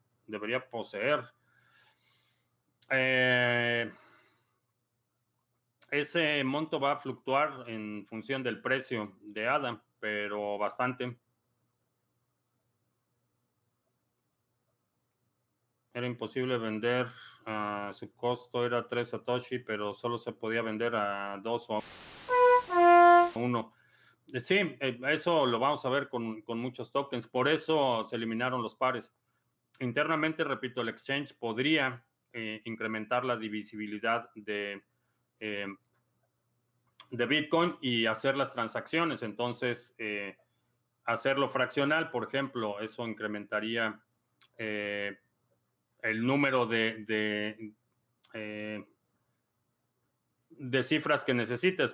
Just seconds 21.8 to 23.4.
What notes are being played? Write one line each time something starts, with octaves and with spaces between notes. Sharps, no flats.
B4
F4